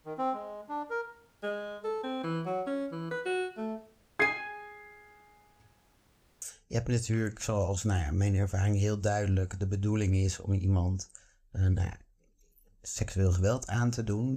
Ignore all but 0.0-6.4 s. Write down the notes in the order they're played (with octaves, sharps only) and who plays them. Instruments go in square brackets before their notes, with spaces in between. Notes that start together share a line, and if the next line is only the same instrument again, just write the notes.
[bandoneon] D#3
C4
G#3
D4
A#4
[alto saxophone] G#3
A4
C4
E3
F#3
C#4
E3
B4
F#4
A3
[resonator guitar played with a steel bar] G#4 G#5 [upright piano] G#6 C7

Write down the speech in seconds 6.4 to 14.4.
Je hebt natuurlijk, zoals nou ja, mijn ervaring heel duidelijk, de bedoeling is om iemand nou ja, seksueel geweld aan te doen.